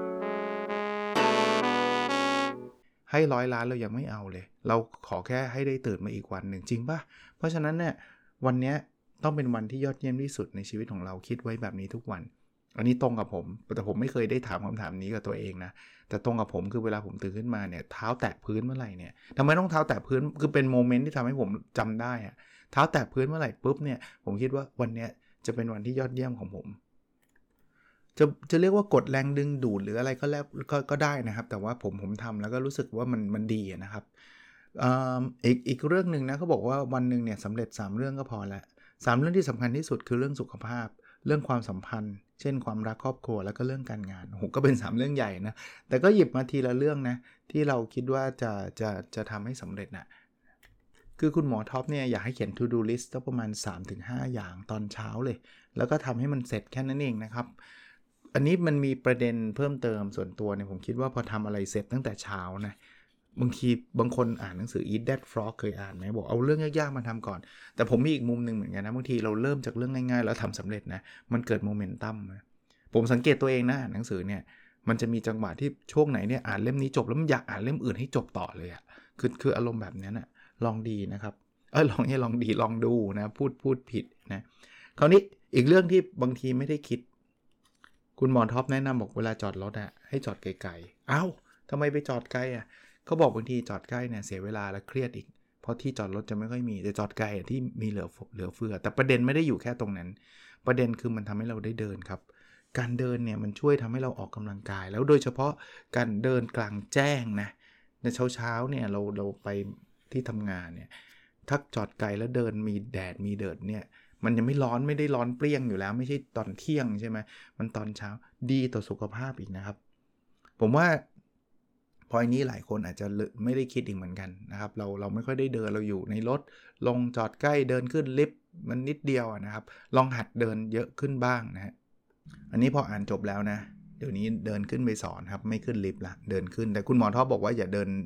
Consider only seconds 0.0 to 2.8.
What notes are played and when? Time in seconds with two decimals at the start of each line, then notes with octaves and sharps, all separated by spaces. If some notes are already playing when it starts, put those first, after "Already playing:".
Already playing: F#3 A3 C#4
0.21 G#3
0.68 G#3
1.15 B2 G#3 A3 D4
1.62 B3
2.08 C#4